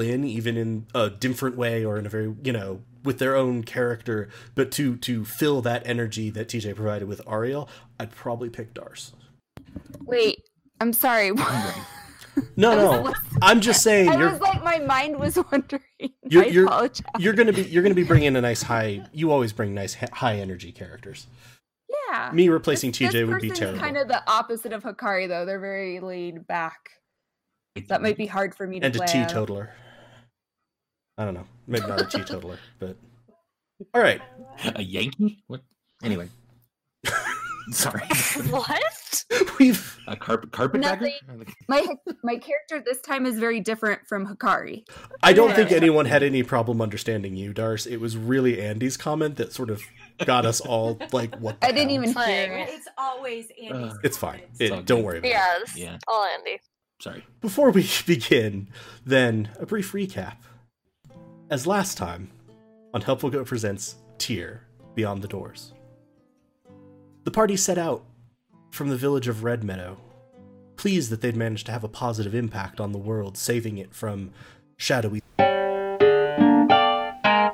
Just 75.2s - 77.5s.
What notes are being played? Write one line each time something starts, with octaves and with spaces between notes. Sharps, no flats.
G3 C#5 F#5 G5
D3 G#4 D#5
A#3 D4
A4 D5 F5 G5
G#3 A#3 A#4